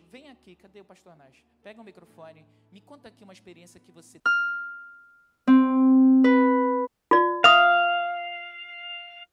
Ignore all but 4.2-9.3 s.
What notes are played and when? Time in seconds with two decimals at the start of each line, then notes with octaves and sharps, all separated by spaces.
4.26 F6
5.47 C4
6.24 B4
7.11 F4 D5
7.44 E5 F5 D#6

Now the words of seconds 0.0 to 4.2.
vem aqui, cadê o Pastor Nás? Pega o microfone, me conta aqui uma experiência que você